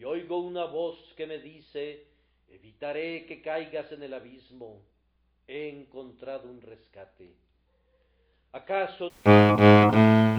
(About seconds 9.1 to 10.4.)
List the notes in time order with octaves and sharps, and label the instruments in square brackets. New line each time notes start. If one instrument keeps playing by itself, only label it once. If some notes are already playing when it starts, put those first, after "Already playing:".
[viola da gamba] G#2
G#2
A2